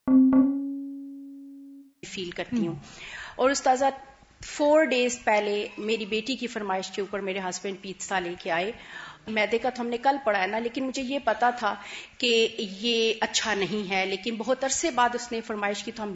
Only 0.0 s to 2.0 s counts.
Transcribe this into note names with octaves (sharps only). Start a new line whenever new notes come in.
C4
C4
C#4